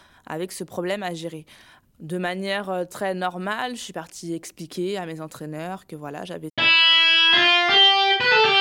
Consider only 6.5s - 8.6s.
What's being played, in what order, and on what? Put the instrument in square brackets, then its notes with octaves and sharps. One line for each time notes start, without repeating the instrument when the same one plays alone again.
[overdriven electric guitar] E4
F4
G4
B4
A4
G4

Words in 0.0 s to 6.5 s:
avec ce problème à gérer de manière euh, très normale, je suis partie expliquer à mes entraîneurs que voilà, j'avais